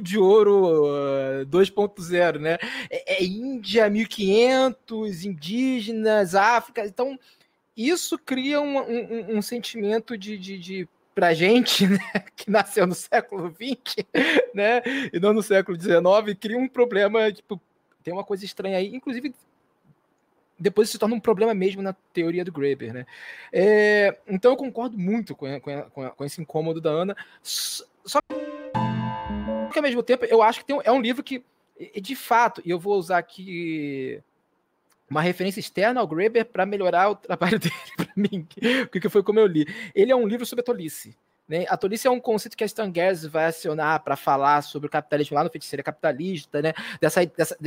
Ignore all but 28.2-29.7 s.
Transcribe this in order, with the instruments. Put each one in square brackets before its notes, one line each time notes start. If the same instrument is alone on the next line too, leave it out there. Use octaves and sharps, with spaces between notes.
[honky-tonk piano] D4 D#4 C5
[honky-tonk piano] G#1 A5 B5 [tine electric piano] B2 F3 A3
[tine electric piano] C2 G#3
A3 C#5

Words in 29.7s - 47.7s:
que ao mesmo tempo eu acho que tem, é um livro que, de fato, e eu vou usar aqui uma referência externa ao Graeber para melhorar o trabalho dele para mim, que foi como eu li. Ele é um livro sobre a tolice. Né? A tolice é um conceito que a Stan Getz vai acionar para falar sobre o capitalismo lá no Feiticeira Capitalista, né? dessa, dessa,